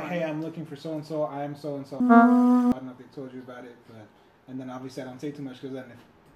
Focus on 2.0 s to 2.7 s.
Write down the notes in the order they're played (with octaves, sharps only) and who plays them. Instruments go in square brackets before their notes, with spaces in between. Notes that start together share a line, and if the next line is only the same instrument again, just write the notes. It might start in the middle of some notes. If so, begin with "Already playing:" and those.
Already playing: [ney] B3
[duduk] A#3